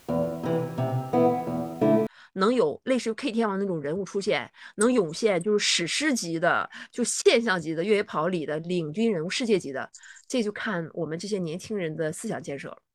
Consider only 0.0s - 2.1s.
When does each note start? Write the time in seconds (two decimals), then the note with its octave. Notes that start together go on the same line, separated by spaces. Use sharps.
0.09 E2
0.43 C3 E3
0.78 C3
1.13 E3 B3 E4
1.47 E2
1.81 D3 A3 E4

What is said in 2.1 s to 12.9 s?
能有类似于 K 天王那种人物出现，能涌现就是史诗级的，就现象级的越野跑里的领军人物，世界级的。这就看我们这些年轻人的思想建设了，